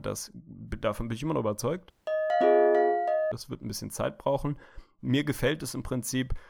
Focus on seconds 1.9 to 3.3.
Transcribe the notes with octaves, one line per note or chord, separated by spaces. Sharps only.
D#5
F5
C4 F4 G#4 D#5
F5
D#5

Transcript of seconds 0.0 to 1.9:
Das, davon bin ich immer noch überzeugt.